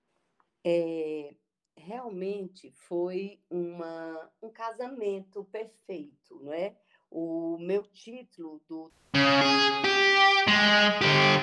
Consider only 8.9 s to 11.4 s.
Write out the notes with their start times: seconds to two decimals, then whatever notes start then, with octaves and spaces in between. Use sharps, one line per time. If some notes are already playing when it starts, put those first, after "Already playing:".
9.14 C#3
9.41 G#4
9.84 G4
10.48 G#3
11.01 D3 G4